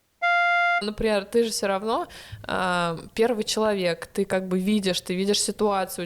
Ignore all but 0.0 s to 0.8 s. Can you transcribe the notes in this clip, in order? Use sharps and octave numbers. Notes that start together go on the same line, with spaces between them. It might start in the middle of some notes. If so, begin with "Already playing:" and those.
F5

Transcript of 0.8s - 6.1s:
например, ты же все равно а, первый человек, ты как бы видишь, ты видишь ситуацию,